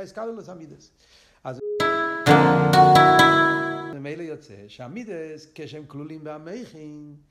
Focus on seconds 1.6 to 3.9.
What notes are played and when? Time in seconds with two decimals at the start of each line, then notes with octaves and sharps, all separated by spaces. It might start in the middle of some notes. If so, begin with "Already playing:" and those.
Already playing: G#4
1.80 E4
2.26 F2 D3 F3 A#3
2.73 F#4
2.95 E4
3.19 E4